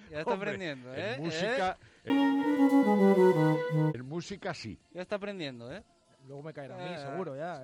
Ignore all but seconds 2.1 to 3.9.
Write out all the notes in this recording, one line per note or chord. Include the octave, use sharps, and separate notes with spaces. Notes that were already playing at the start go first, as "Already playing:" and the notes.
Already playing: C#4 A#4
D4 B4
C#4
C#4
G#3
G3
F#3
D#3
D#3